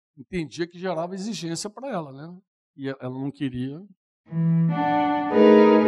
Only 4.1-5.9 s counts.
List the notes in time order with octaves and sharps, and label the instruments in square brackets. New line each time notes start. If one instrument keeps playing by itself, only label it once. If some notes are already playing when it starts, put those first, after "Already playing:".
[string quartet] E3
D4 F#5
A3 D#4 G#4 A#4 B4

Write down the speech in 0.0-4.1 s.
entendia que gerava exigência para ela, né? E ela não queria,